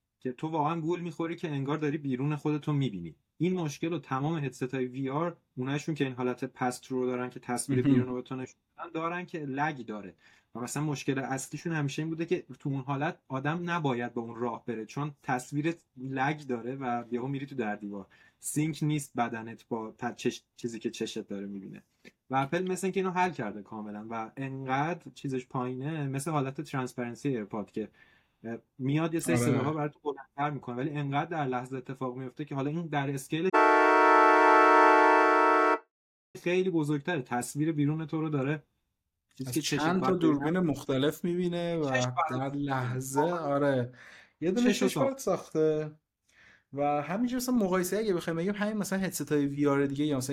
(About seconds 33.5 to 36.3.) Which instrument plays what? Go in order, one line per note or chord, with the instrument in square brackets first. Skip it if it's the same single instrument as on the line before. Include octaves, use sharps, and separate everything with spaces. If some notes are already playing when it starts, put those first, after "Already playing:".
[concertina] D#4 F#4 A4 A#4 E5 A5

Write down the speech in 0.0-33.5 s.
که تو واقعا گول می‌خوری که انگار داری بیرون خودتو می‌بینی. این مشکل رو تمام هدست های وی آر اوناشون که این حالت پست رو دارن که تصویر بیرون رو به تو نشون دارن که لگ داره. و مثلا مشکل اصلیشون همیشه این بوده که تو اون حالت آدم نباید به اون راه بره چون تصویر لگ داره و یهو میری تو در دیوار. سینک نیست بدنت با چیزی که چشت داره می‌بینه. و اپل مثل اینکه اینو حل کرده کاملا و انقدر چیزش پایینه مثل حالت transparency ایرپاد که میاد یه سری آره. صداها برات بلندتر می‌کنه ولی انقدر در لحظه اتفاق میفته که حالا این در scale